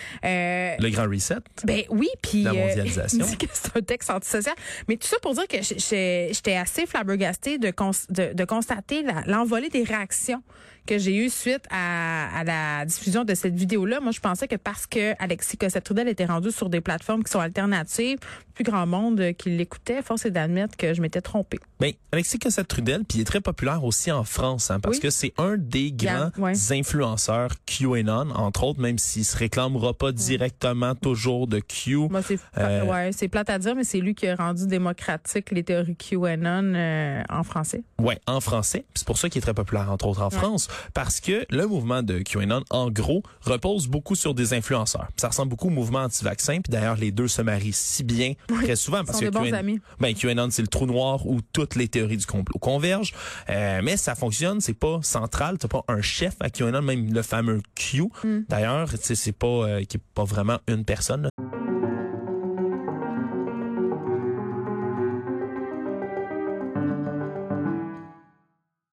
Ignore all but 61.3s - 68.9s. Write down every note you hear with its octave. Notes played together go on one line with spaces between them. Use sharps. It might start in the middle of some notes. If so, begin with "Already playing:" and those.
C3
A#3
F#3
A#2
F#3
A#2
F#3
F#3
F#3
C4
D#3
A#3
C3
F#3
A#3
A#3
F#3
D#3
B2
B2
G#3
B2
G#3
B2
B2
B2
C4
G4
C4
D#4
G3
G4
G4
D#4
G3
C4
D3
D3
D3
G3
G3
D3
E3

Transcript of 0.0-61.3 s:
euh, Le grand reset? ben oui, puis La euh, mondialisation. il dit que c'est un texte antisocial. Mais tout ça pour dire que j'étais assez flabbergastée de, cons- de, de constater l'envolée des réactions que j'ai eues suite à, à la diffusion de cette vidéo-là. Moi, je pensais que parce que Alexis Cossette-Trudel était rendu sur des plateformes qui sont alternatives, plus grand monde euh, qui l'écoutait, force est d'admettre que je m'étais trompée. Ben, Alexis Cossette-Trudel, puis il est très populaire aussi en France, hein, parce Oui. que c'est un des grands Yeah, ouais. influenceurs QAnon, entre autres, même s'il se réclamera pas directement toujours de Q. Moi, c'est Euh, ouais, c'est plate à dire, mais c'est lui qui a rendu démocratique les théories QAnon euh, en français. Ouais, en français. C'est pour ça qu'il est très populaire, entre autres, en France. Parce que le mouvement de QAnon, en gros, repose beaucoup sur des influenceurs. Ça ressemble beaucoup au mouvement anti-vaccin. Puis d'ailleurs, les deux se marient si bien très souvent. Parce sont que bons QAnon, amis. Ben, QAnon, c'est le trou noir où toutes les théories du complot convergent. Euh, mais ça fonctionne, c'est pas central. T'as pas un chef à QAnon, même le fameux Q. Hmm. D'ailleurs, c'est pas euh, qui est pas vraiment une personne.